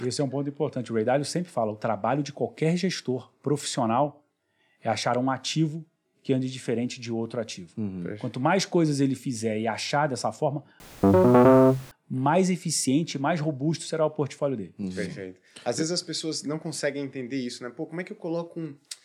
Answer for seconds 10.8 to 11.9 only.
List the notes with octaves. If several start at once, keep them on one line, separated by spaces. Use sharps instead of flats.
G2
F#3
B2
B2
C3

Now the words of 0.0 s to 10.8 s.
Esse é um ponto importante. O Ray Dalio sempre fala: o trabalho de qualquer gestor profissional é achar um ativo que ande diferente de outro ativo. Uhum. Quanto mais coisas ele fizer e achar dessa forma,